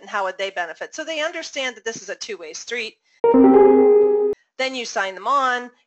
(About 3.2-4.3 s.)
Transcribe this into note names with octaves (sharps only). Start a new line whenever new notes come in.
A#4
C4
G4
G#4